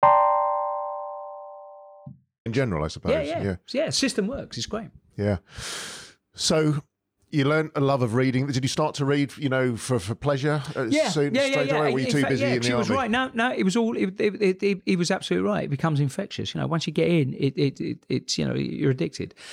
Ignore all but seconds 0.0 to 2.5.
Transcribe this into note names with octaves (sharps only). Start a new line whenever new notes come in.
D5 G5 A5 A#5 C6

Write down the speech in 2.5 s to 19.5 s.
in general, I suppose. Yeah, yeah. Yeah, yeah system works. It's great. Yeah. So you learned a love of reading. Did you start to read, you know, for, for pleasure uh, yeah, soon, yeah, straight yeah, away? Were you in too fact, busy yeah, in the was right. No, no, it was all. It, it, it, it, was absolutely right. It becomes infectious. You know, once you get in, it, it, it, it's you know you're addicted.